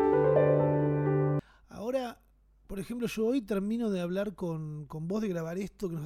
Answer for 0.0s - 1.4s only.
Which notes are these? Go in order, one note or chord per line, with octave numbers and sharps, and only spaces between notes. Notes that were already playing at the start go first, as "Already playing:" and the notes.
Already playing: D2 D3 G4 A4
D3 B4
C5
D2 D5
C5
D2 A4
D3
D3 G4